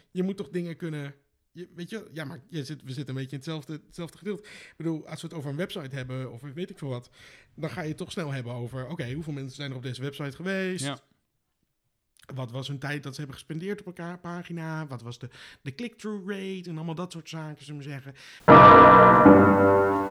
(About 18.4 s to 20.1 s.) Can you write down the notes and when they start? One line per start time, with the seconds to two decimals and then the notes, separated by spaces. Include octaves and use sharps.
18.48 F#1 B1 D6
19.25 G2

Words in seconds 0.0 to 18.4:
je moet toch dingen kunnen. Je, weet je, ja, maar je zit, we zitten een beetje in hetzelfde, hetzelfde gedeelte. Ik bedoel, als we het over een website hebben of weet ik veel wat, dan ga je het toch snel hebben over: oké, hoeveel mensen zijn er op deze website geweest? Ja. Wat was hun tijd dat ze hebben gespendeerd op elkaar pagina? Wat was de, de click-through rate en allemaal dat soort zaken, zullen we zeggen.